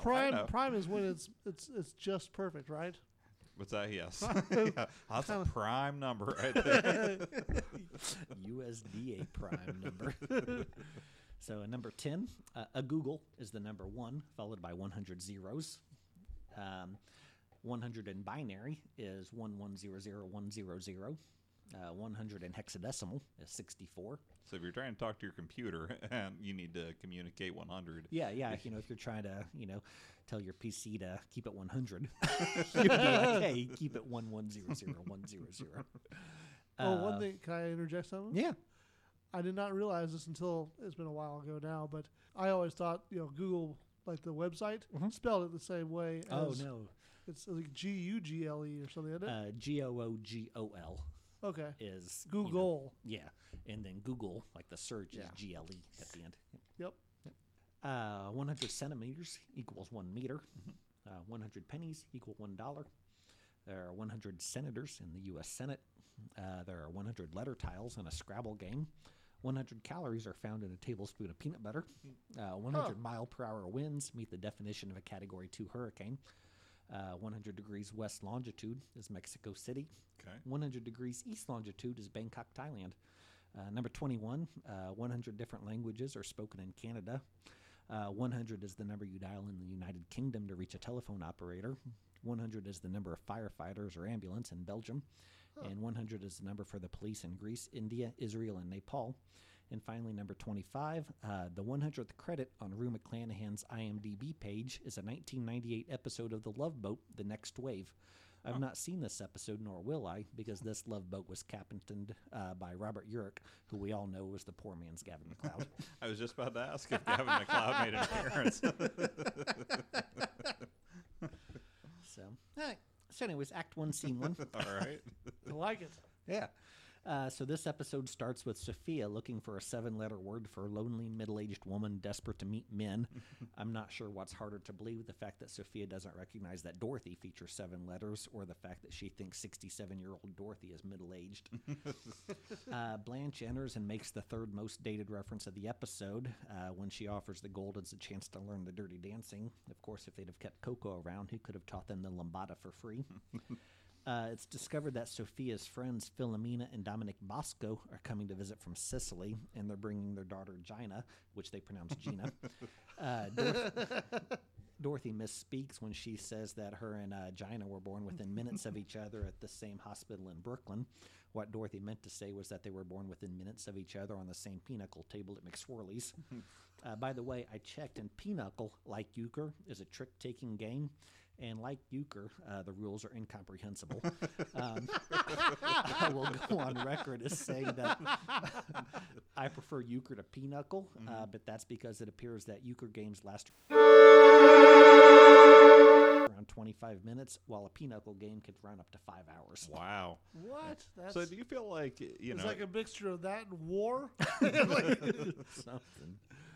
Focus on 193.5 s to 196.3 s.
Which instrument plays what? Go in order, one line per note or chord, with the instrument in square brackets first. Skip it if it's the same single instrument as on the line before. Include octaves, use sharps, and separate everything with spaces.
[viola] D4 C#5 [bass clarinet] A4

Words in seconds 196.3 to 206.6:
around 25 minutes, while a pinochle game could run up to five hours. Wow. What? That's So do you feel like you it's know? like a mixture of that and war. Something.